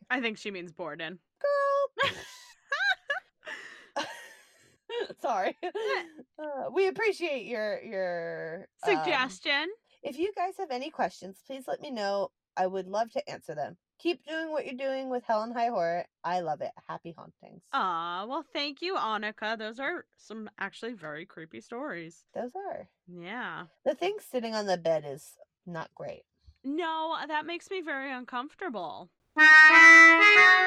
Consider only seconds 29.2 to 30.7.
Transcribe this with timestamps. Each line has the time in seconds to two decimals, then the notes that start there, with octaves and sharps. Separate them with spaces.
29.38 D#4
29.71 E4
30.20 G#4
30.36 F#4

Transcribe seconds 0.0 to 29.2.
I think she means Borden. Girl. Sorry. Uh, we appreciate your your um, Suggestion. if you guys have any questions, please let me know. I would love to answer them. Keep doing what you're doing with Helen High Horror. I love it. Happy hauntings. Aw, well, thank you, Annika. Those are some actually very creepy stories. Those are. Yeah. The thing sitting on the bed is not great. No, that makes me very uncomfortable.